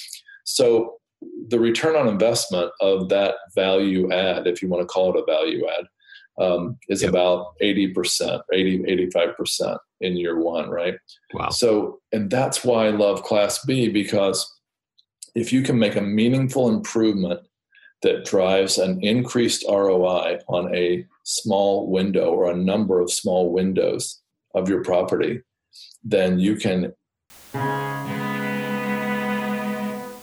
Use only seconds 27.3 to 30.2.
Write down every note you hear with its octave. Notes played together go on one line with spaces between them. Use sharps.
G#2 C#3 G#3 C#4
F2 G#3 B3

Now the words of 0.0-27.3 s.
So the return on investment of that value add, if you want to call it a value add, um, is yep. about 80%, 80, 85% in year one, right? Wow. So, and that's why I love Class B because if you can make a meaningful improvement that drives an increased ROI on a small window or a number of small windows of your property, then you can